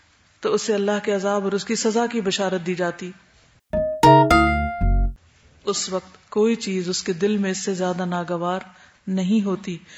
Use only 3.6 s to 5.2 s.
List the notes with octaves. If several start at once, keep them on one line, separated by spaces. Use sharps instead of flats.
B3 C4 D#5
C#3 D#4 G#4 A#4 E5
D2 E4 F5 D#6
C7
F#1 F#2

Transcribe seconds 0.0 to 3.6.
تو اسے اللہ کے عذاب اور اس کی سزا کی بشارت دی جاتی۔